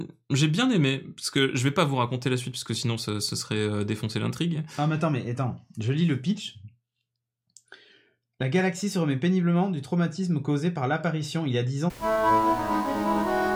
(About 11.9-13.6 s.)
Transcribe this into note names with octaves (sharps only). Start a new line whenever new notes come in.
A3 E4
A2 E4
B3 E4
D#4
G#3
D#4
G#3 C#4
D#4
E3 E4
D#4
G#3 F#4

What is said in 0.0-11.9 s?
j'ai bien aimé parce que je vais pas vous raconter la suite parce que sinon ce, ce serait euh, défoncer l'intrigue. Ah, mais attends, mais attends. Je lis le pitch. La galaxie se remet péniblement du traumatisme causé par l'apparition il y a 10 ans